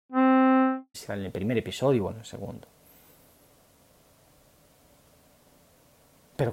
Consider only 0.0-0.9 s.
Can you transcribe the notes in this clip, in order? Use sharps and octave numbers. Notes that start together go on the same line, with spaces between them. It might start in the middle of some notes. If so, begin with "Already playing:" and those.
C4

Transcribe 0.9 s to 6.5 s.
si era en el primer episodio o en el segundo. Pero